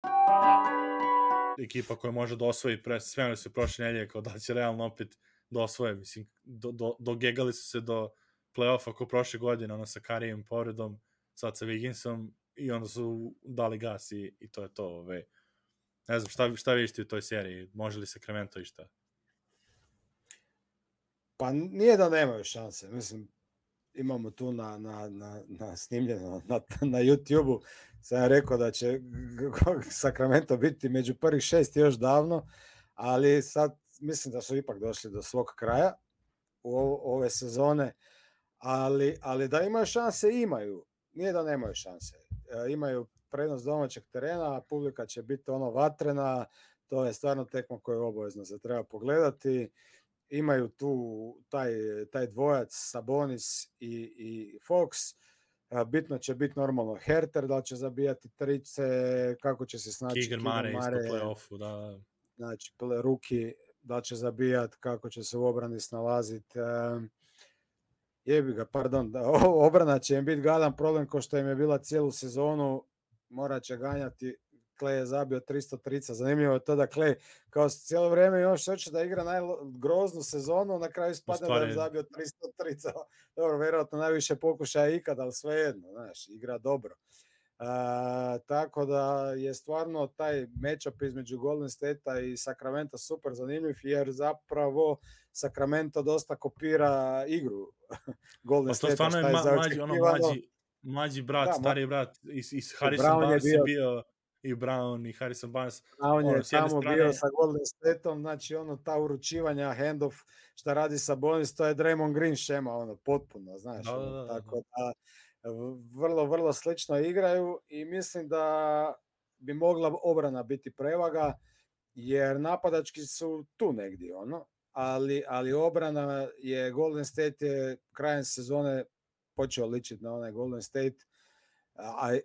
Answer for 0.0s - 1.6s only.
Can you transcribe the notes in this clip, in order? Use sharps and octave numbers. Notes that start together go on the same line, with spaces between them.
F#4 G5
G3 D#5
D4 G4 C#5 G#5
B4 C#5
B5 C#6
F#4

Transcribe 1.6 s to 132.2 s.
ekipa koja može da osvoji pre, sve se prošle nedelje kao da će realno opet da osvoje, mislim, do, do, dogegali su se do play-offa ko prošle godine, ono sa Karijem povredom, sad sa Wigginsom i onda su dali gas i, i to je to, ove. Ne znam, šta, šta vidiš ti u toj seriji? Može li Sacramento i šta? Pa nije da nemaju šanse, mislim, imamo tu na, na, na, na snimljeno na, na YouTube-u, sam rekao da će Sacramento biti među prvih šest još davno, ali sad mislim da su ipak došli do svog kraja u ove sezone, ali, ali da imaju šanse, imaju. Nije da nemaju šanse. E, imaju prednost domaćeg terena, publika će biti ono vatrena, to je stvarno tekma koju obavezno se treba pogledati imaju tu taj, taj dvojac Sabonis i, i Fox, bitno će biti normalno Herter, da li će zabijati trice, kako će se snaći Keegan Mare, Mare play-offu, da. Znači, ruki, da će zabijati, kako će se u obrani snalaziti. Jebi ga, pardon, da, obrana će im biti gadan problem ko što im je bila cijelu sezonu, morat će ganjati Klej je zabio 330. Zanimljivo je to da Klej kao cijelo vrijeme još hoće da igra najgroznu sezonu, na kraju spadne da je zabio 330. Dobro, vjerojatno najviše pokušaja ikad, ali svejedno, znaš, igra dobro. Uh, tako da je stvarno taj matchup između Golden State-a i Sacramento super zanimljiv jer zapravo Sacramento dosta kopira igru Golden State-a. To stvarno je ma, mlađi, ono, mlađi, mlađi brat, da, stari brat, iz, iz Harrison Barnes je bio, bio i Brown i Harrison Barnes. A on je ono, tamo strane... bio sa Golden Stateom, znači ono ta uručivanja handoff šta radi sa Bonis, to je Draymond Green šema, ono potpuno, znaš. Da, da, da, da. Tako da vrlo, vrlo slično igraju i mislim da bi mogla obrana biti prevaga, jer napadački su tu negdje, ono, ali, ali obrana je Golden State je krajem sezone počeo ličiti na onaj Golden State, a,